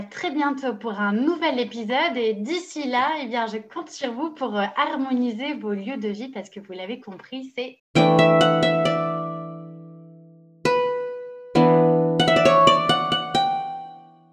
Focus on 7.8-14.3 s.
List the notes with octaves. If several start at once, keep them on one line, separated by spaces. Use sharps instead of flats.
E3 A3 D4 G5
E5
F#5
E5
D5
B4
E3 B3 D4
F#5
E5
D5
C#5
D5
F#5
F#5
G5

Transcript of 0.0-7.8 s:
à très bientôt pour un nouvel épisode. Et d'ici là, eh bien, je compte sur vous pour euh, harmoniser vos lieux de vie parce que vous l'avez compris, c'est